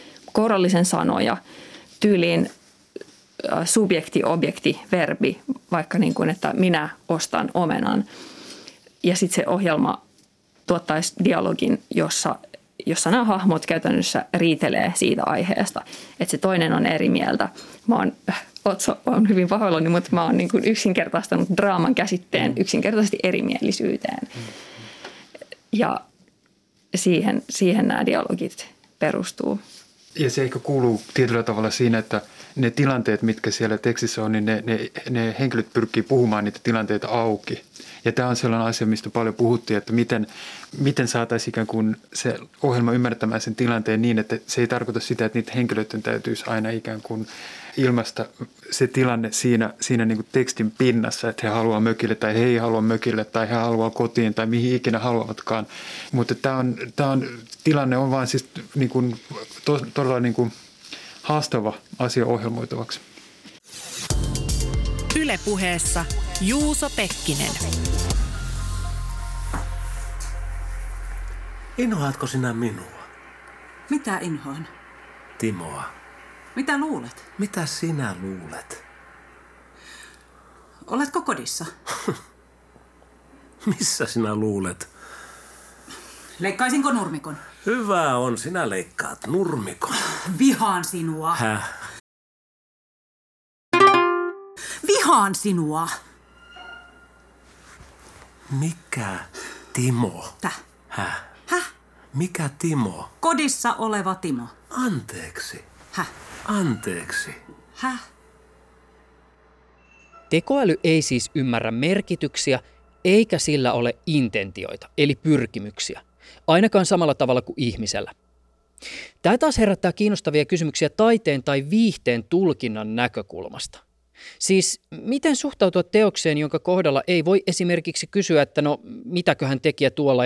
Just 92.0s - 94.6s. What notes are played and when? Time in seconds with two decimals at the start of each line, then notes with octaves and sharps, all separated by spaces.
93.73 F4
93.80 G4
93.87 G5
93.94 F4